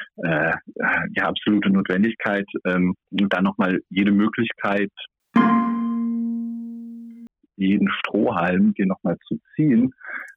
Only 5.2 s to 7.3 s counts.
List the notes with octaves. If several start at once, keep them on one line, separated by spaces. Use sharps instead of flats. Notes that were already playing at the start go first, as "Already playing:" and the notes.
A#3 C6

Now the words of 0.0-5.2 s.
äh, ja, absolute Notwendigkeit, ähm, da nochmal jede Möglichkeit,